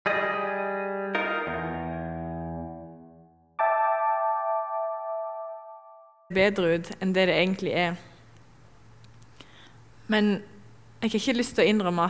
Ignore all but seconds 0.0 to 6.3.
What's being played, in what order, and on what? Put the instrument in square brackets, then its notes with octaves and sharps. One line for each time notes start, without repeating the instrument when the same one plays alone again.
[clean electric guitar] G3 G#4 D#5
D#4 F4 A#4
E2
[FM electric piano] E5 G5 A5 D6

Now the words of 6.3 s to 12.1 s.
bedre ut enn det det egentlig er. Men jeg har ikke lyst til å innrømme